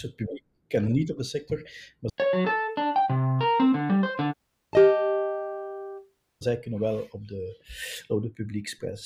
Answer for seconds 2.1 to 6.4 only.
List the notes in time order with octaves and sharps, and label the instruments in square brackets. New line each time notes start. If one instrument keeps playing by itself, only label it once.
[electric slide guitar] C#5
F#3
A4
D4
G5
C3
A#4
C4
D3
G3
C5
D3
[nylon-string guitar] G4 D#5 A5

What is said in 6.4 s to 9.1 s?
zij kunnen wel op de, op de publieksprijzen